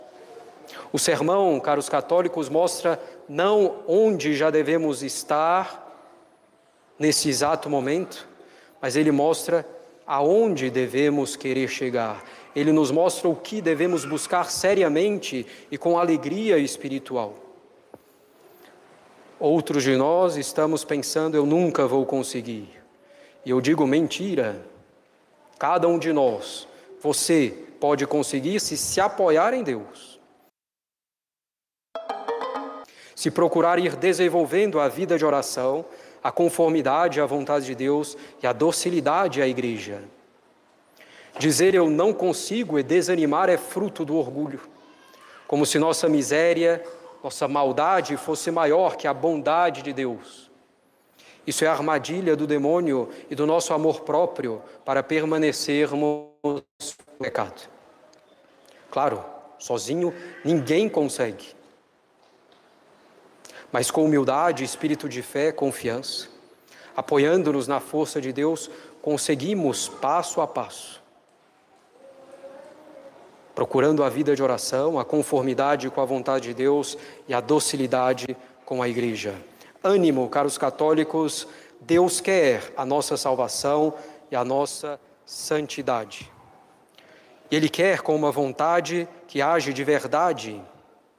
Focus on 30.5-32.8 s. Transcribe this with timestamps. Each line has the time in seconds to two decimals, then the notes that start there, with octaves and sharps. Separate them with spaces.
31.95 E5
32.09 G#3 G5
32.28 A#4 D5
32.41 B4 C5
32.55 C#4 D#5